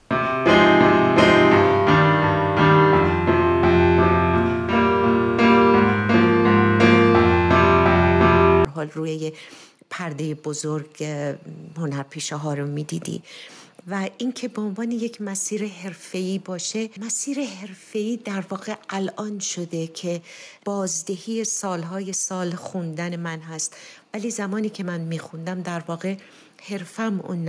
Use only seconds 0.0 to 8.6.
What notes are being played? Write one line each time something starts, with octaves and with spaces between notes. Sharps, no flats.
C3
F3 G#3 C4 D#4
C3
F3 G#3 C4 D#4
G2
D#3 G3 D4
G2
D#3 G3 D4
F2
C3 F3
F2
C3 F3
A#2
G3 A#3
A#2
G3 A#3
G#2
F3 A#3
G#2
F3 A#3
F2
C3 G3
F2
C3 G3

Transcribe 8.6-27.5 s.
حال روی پرده بزرگ هنرپیشه ها رو می‌دیدی. و اینکه به عنوان یک مسیر حرفه‌ای باشه مسیر حرفه‌ای در واقع الان شده که بازدهی سالهای سال خوندن من هست. ولی زمانی که من میخوندم در واقع حرفم اون